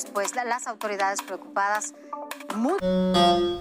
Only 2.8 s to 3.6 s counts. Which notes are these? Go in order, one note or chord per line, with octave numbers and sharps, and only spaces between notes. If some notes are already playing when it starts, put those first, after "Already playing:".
Already playing: F#3
F3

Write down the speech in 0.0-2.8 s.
pues la- las autoridades preocupadas, muy